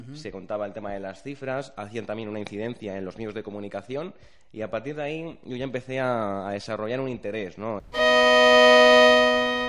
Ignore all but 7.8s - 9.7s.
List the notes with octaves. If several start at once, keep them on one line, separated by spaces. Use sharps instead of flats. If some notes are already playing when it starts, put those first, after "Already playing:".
B3 D#5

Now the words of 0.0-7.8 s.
Se contaba el tema de las cifras. Hacían también una incidencia en los medios de comunicación y a partir de ahí yo ya empecé a, a desarrollar un interés, ¿no?